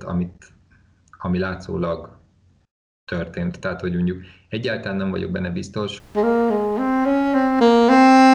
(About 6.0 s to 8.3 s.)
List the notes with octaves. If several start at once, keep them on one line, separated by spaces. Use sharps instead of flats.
G#3
A#3
G#3
C4
C#4
C4
A#3
C4